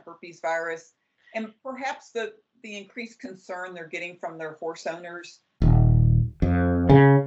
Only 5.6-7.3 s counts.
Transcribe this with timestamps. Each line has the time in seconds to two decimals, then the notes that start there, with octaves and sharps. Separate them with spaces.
5.62 D#1
6.42 F2
6.89 C#3